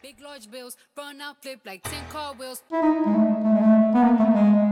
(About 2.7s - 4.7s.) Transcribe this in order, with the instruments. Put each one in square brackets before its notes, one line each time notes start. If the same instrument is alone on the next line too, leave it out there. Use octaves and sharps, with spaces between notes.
[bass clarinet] E4
D#4
G#3
A3
A3
G#3
A3
B3
A#3
A3
G#3